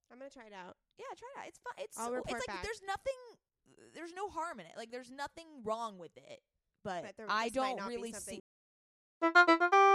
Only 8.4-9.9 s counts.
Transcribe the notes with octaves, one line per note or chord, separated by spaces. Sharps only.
E4
F4
E4
F4
G4